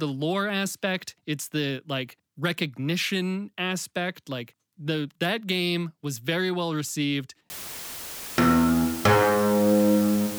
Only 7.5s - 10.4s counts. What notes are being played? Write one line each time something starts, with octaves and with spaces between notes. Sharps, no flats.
E2
G#2